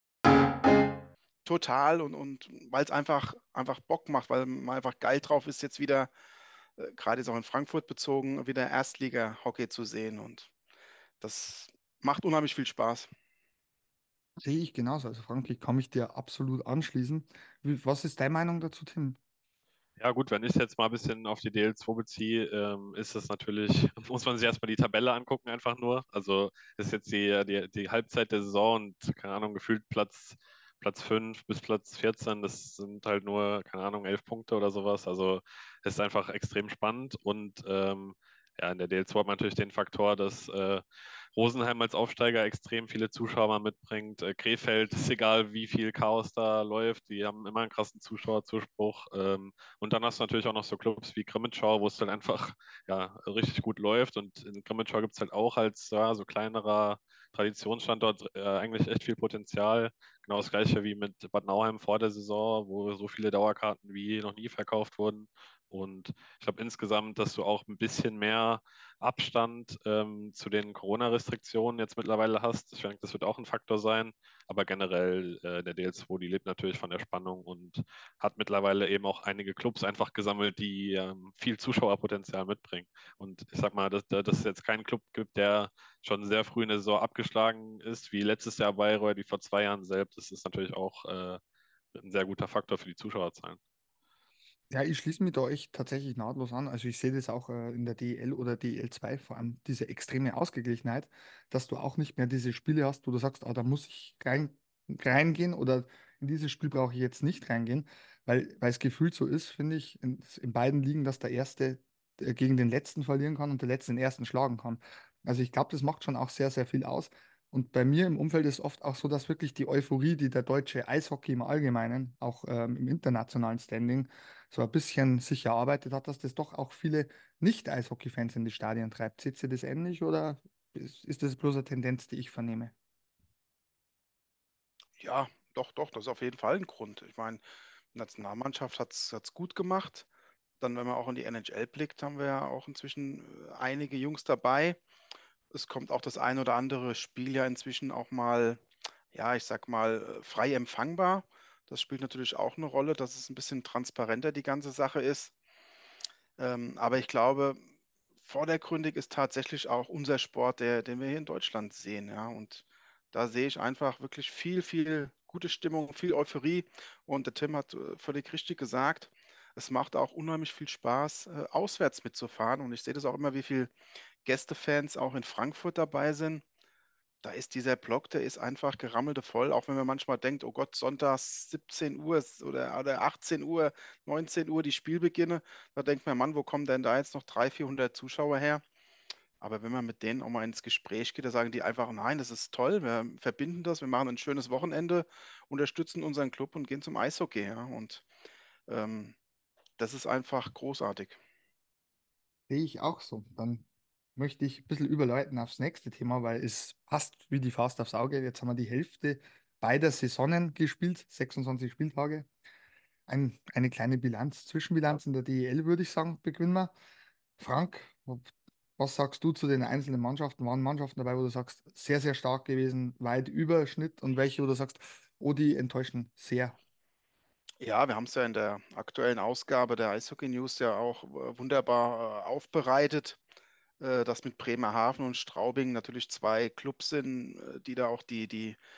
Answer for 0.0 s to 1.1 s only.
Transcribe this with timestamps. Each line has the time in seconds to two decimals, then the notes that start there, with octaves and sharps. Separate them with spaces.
0.25 F1 D#2 C#3
0.64 F2 C#3 G#3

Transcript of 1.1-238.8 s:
total und, und weil es einfach, einfach Bock macht, weil man einfach geil drauf ist, jetzt wieder, äh, gerade jetzt auch in Frankfurt bezogen, wieder Erstliga-Hockey zu sehen. Und das macht unheimlich viel Spaß. Sehe ich genauso. Also, Frank, kann mich dir absolut anschließen. Wie, was ist deine Meinung dazu, Tim? Ja, gut, wenn ich es jetzt mal ein bisschen auf die DL2 beziehe, ähm, ist es natürlich, muss man sich erstmal die Tabelle angucken, einfach nur. Also ist jetzt die, die, die Halbzeit der Saison und, keine Ahnung, gefühlt Platz, Platz 5 bis Platz 14, das sind halt nur, keine Ahnung, 11 Punkte oder sowas. Also ist einfach extrem spannend und ähm, ja, in der DL2 hat man natürlich den Faktor, dass äh, Rosenheim als Aufsteiger extrem viele Zuschauer mitbringt. Äh, Krefeld ist egal, wie viel Chaos da läuft, die haben immer einen krassen Zuschauerzuspruch. Ähm, und dann hast du natürlich auch noch so Clubs wie Grimmitschau, wo es dann einfach ja, richtig gut läuft. Und in Grimmitschau gibt es halt auch als ja, so kleinerer Traditionsstandort äh, eigentlich echt viel Potenzial. Genau das gleiche wie mit Bad Nauheim vor der Saison, wo so viele Dauerkarten wie noch nie verkauft wurden. Und ich glaube insgesamt, dass du auch ein bisschen mehr Abstand ähm, zu den Corona-Restriktionen jetzt mittlerweile hast. Ich denke, das wird auch ein Faktor sein. Aber generell, äh, der DL2, die lebt natürlich von der Spannung und hat mittlerweile eben auch einige Clubs einfach gesammelt, die ähm, viel Zuschauerpotenzial mitbringen. Und ich sag mal, dass, dass es jetzt keinen Club gibt, der schon sehr früh in der Saison abgeschlagen ist, wie letztes Jahr Bayreuth, wie vor zwei Jahren selbst. Das ist natürlich auch äh, ein sehr guter Faktor für die Zuschauerzahlen. Ja, ich schließe mich da echt tatsächlich nahtlos an. Also ich sehe das auch äh, in der DEL oder DEL 2, vor allem diese extreme Ausgeglichenheit, dass du auch nicht mehr diese Spiele hast, wo du sagst, ah, da muss ich rein, reingehen oder in dieses Spiel brauche ich jetzt nicht reingehen, weil, weil es gefühlt so ist, finde ich, in, in beiden Ligen, dass der Erste äh, gegen den Letzten verlieren kann und der Letzte den Ersten schlagen kann. Also ich glaube, das macht schon auch sehr, sehr viel aus. Und bei mir im Umfeld ist oft auch so, dass wirklich die Euphorie, die der deutsche Eishockey im Allgemeinen, auch ähm, im internationalen Standing, so ein bisschen sich erarbeitet hat, dass das doch auch viele Nicht-Eishockey-Fans in die Stadien treibt. Seht ihr das ähnlich oder ist, ist das bloß eine Tendenz, die ich vernehme? Ja, doch, doch, das ist auf jeden Fall ein Grund. Ich meine, die Nationalmannschaft hat es gut gemacht. Dann, wenn man auch in die NHL blickt, haben wir ja auch inzwischen äh, einige Jungs dabei. Es kommt auch das ein oder andere Spiel ja inzwischen auch mal, ja, ich sag mal, äh, frei empfangbar. Das spielt natürlich auch eine Rolle, dass es ein bisschen transparenter die ganze Sache ist. Ähm, aber ich glaube, vordergründig ist tatsächlich auch unser Sport, der, den wir hier in Deutschland sehen. Ja. Und da sehe ich einfach wirklich viel, viel gute Stimmung, viel Euphorie. Und der Tim hat äh, völlig richtig gesagt, es macht auch unheimlich viel Spaß, äh, auswärts mitzufahren. Und ich sehe das auch immer, wie viele Gästefans auch in Frankfurt dabei sind. Da ist dieser Block, der ist einfach gerammelte voll, auch wenn man manchmal denkt, oh Gott, sonntags 17 Uhr oder, oder 18 Uhr, 19 Uhr die Spielbeginne. Da denkt man, Mann, wo kommen denn da jetzt noch 300, 400 Zuschauer her? Aber wenn man mit denen auch mal ins Gespräch geht, da sagen die einfach, nein, das ist toll, wir verbinden das, wir machen ein schönes Wochenende, unterstützen unseren Club und gehen zum Eishockey. Ja? Und ähm, das ist einfach großartig. Sehe ich auch so. Dann möchte ich ein bisschen überleiten aufs nächste Thema, weil es passt wie die Faust aufs Auge. Jetzt haben wir die Hälfte beider Saisonen gespielt, 26 Spieltage. Ein, eine kleine Bilanz, Zwischenbilanz in der DEL, würde ich sagen, beginnen wir. Frank, was sagst du zu den einzelnen Mannschaften? Waren Mannschaften dabei, wo du sagst, sehr, sehr stark gewesen, weit über Schnitt und welche, wo du sagst, oh, die enttäuschen sehr. Ja, wir haben es ja in der aktuellen Ausgabe der Eishockey News ja auch äh, wunderbar äh, aufbereitet, dass mit Bremerhaven und Straubing natürlich zwei Clubs sind, äh, die da auch die, die